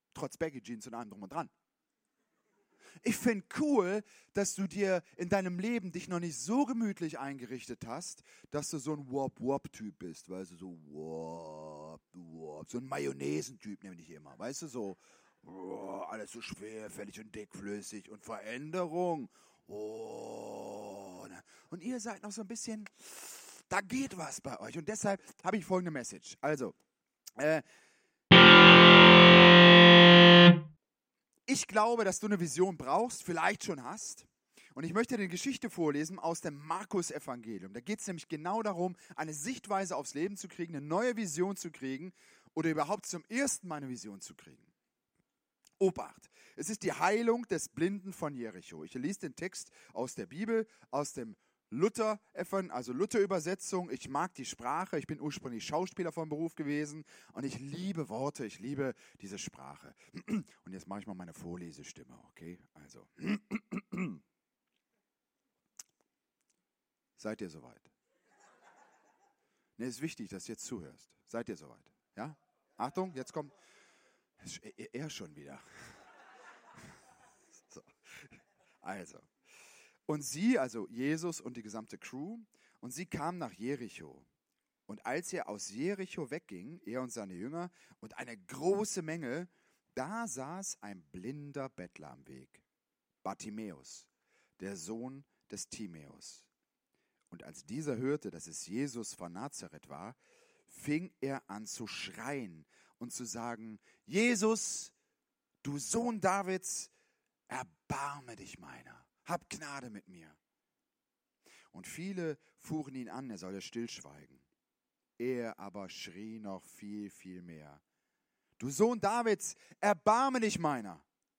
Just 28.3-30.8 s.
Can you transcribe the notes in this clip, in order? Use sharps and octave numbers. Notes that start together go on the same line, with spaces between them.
F3 G4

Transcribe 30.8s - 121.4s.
ich glaube, dass du eine Vision brauchst, vielleicht schon hast. Und ich möchte eine Geschichte vorlesen aus dem Markus-Evangelium. Da geht es nämlich genau darum, eine Sichtweise aufs Leben zu kriegen, eine neue Vision zu kriegen oder überhaupt zum ersten Mal eine Vision zu kriegen. Obacht, es ist die Heilung des Blinden von Jericho. Ich lese den Text aus der Bibel, aus dem Luther, also Luther-Übersetzung. Ich mag die Sprache. Ich bin ursprünglich Schauspieler vom Beruf gewesen und ich liebe Worte. Ich liebe diese Sprache. Und jetzt mache ich mal meine Vorlesestimme, okay? Also. Seid ihr soweit? Ne, ist wichtig, dass du jetzt zuhörst. Seid ihr soweit? Ja? Achtung, jetzt kommt. Er schon wieder. So. Also. Und sie, also Jesus und die gesamte Crew, und sie kamen nach Jericho. Und als er aus Jericho wegging, er und seine Jünger und eine große Menge, da saß ein blinder Bettler am Weg, Bartimäus, der Sohn des Timäus. Und als dieser hörte, dass es Jesus von Nazareth war, fing er an zu schreien und zu sagen, Jesus, du Sohn Davids, erbarme dich meiner, hab Gnade mit mir. Und viele fuhren ihn an, er solle stillschweigen. Er aber schrie noch viel, viel mehr. Du Sohn Davids, erbarme dich meiner.